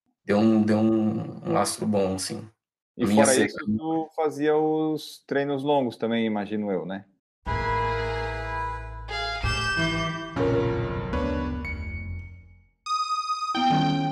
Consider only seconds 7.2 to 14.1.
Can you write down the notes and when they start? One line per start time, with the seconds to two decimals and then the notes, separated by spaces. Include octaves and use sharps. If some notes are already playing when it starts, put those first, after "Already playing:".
7.46 A1 D#3 A#3 E4 G#4 B4
9.08 G#4 F5
9.43 A2 G4 G6 E7
9.77 G#1 D#3 E3 G6
10.36 F#1 B1 F2 A#2 F3 C#4 A#4
11.13 F#1 D2 B3 D4 B4 C#5
11.65 F1 C#7
12.86 D#6
13.55 B3 E4 G5
13.70 D#3 G3 C#4